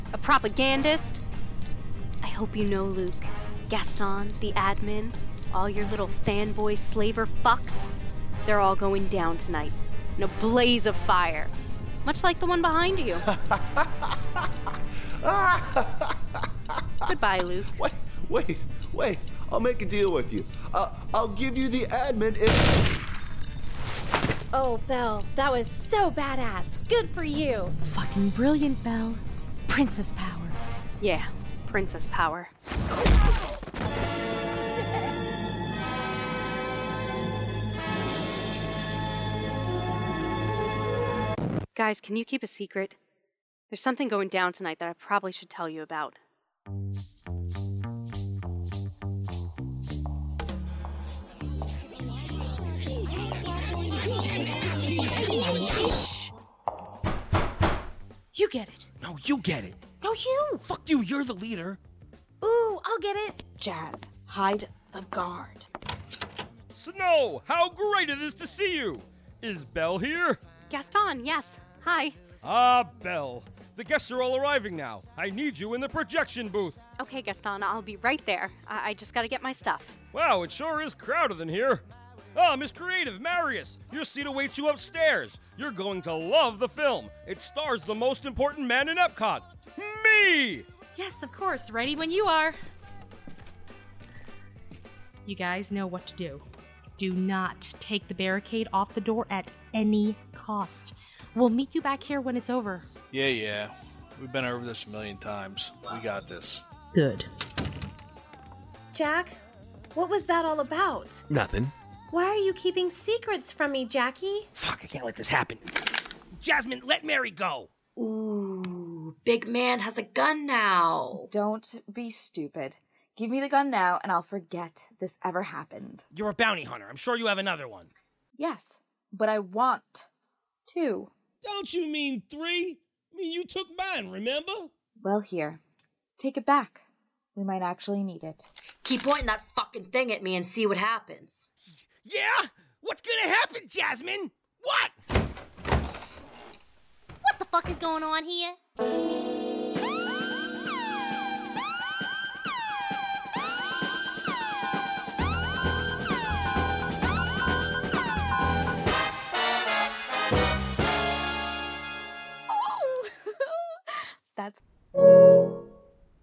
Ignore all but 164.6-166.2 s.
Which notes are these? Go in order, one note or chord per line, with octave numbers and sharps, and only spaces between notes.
C3 F3 G#3 A#4 C#5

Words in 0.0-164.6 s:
a propagandist. I hope you know, Luke. Gaston, the admin, all your little fanboy slaver fucks, they're all going down tonight in a blaze of fire. Much like the one behind you. Goodbye, Luke. Wait, wait, wait. I'll make a deal with you. Uh, I'll give you the admin if. Oh, Belle, that was so badass. Good for you. fucking brilliant, Belle. Princess power. Yeah, princess power. Guys, can you keep a secret? There's something going down tonight that I probably should tell you about. You get it. No, you get it. No, you. Fuck you, you're the leader. Ooh, I'll get it. Jazz, hide the guard. Snow, how great it is to see you. Is Belle here? Gaston, yes. Hi. Ah, Belle. The guests are all arriving now. I need you in the projection booth. Okay, Gaston, I'll be right there. I, I just gotta get my stuff. Wow, it sure is crowded in here. Ah, Miss Creative, Marius, your seat awaits you upstairs. You're going to love the film. It stars the most important man in Epcot. Me! Yes, of course. Ready when you are. You guys know what to do. Do not take the barricade off the door at any cost. We'll meet you back here when it's over. Yeah, yeah. We've been over this a million times. We got this. Good. Jack, what was that all about? Nothing. Why are you keeping secrets from me, Jackie? Fuck, I can't let this happen. Jasmine, let Mary go. Ooh, big man has a gun now. Don't be stupid. Give me the gun now, and I'll forget this ever happened. You're a bounty hunter. I'm sure you have another one. Yes, but I want two. Don't you mean three? I mean, you took mine, remember? Well, here. Take it back. We might actually need it. Keep pointing that fucking thing at me and see what happens. Yeah? What's gonna happen, Jasmine? What? What the fuck is going on here? That's